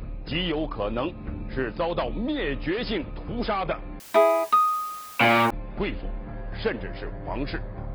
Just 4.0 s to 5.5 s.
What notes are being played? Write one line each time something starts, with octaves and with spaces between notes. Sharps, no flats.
E4 G#4
D#6
A#2